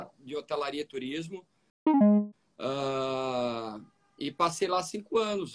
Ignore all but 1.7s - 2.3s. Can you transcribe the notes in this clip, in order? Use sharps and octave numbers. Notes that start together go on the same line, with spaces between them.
D#4
C#4
G#3